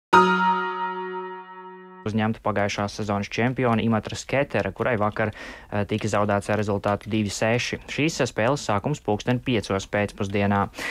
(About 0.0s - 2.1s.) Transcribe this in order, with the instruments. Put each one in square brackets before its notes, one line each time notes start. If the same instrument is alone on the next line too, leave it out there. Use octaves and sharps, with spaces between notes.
[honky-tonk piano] F#3 A#5 D#6 F6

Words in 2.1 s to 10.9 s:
uzņemta pagājušās sezonas čempiona Imatra Sketera, kurai vakar tika zaudēts ar rezultātu 2-6. Šīs spēles sākums pulksten 5 pēcpusdienā.